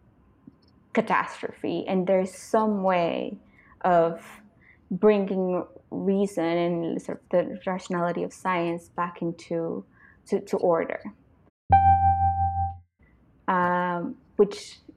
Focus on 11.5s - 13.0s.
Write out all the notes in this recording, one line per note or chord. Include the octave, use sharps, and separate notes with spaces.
F2 G5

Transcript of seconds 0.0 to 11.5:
catastrophe. And there's some way of bringing reason and sort of the rationality of science back into to, to order,